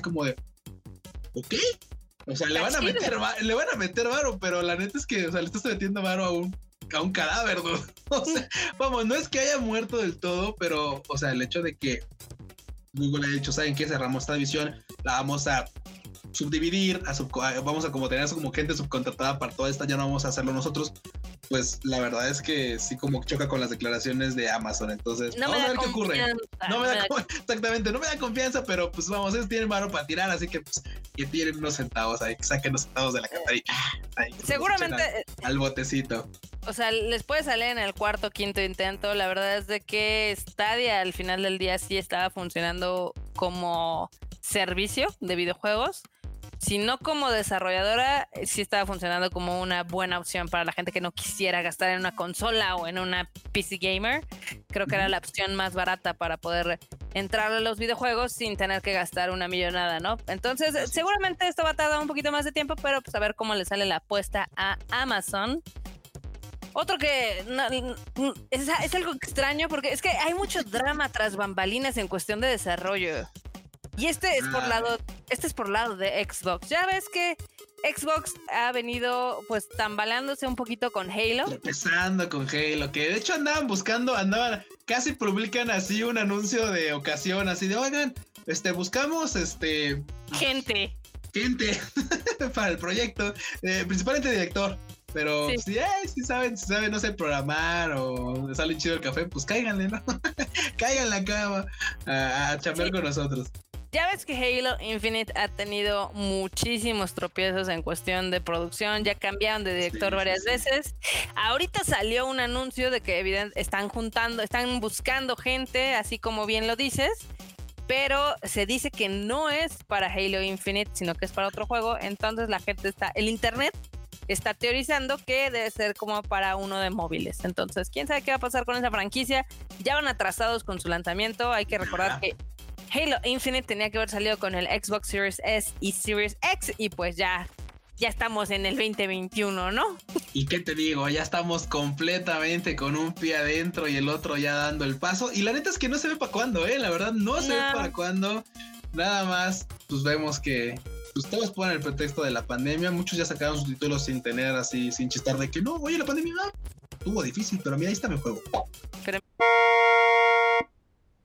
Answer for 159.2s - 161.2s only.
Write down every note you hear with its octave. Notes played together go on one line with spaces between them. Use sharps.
A#4 F5 C#6